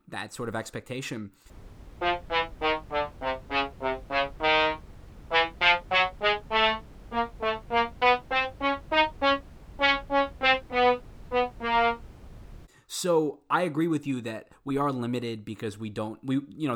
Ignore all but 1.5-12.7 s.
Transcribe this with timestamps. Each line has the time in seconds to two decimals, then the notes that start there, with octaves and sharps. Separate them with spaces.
2.01 F3
2.31 E3
2.61 D#3
2.91 D3
3.21 C3
3.51 C#3
3.81 C3
4.11 C#3
4.41 D#3
5.31 E3
5.62 F3
5.92 F#3
6.21 G#3
6.51 A3
7.11 A#3
7.41 A3
7.71 A#3
8.01 B3
8.31 C4
8.61 C#4
8.91 D#4
9.22 C#4
9.81 C#4
10.11 C#4
10.42 C4
10.72 B3
11.31 B3
11.61 A#3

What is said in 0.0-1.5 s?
that sort of expectation.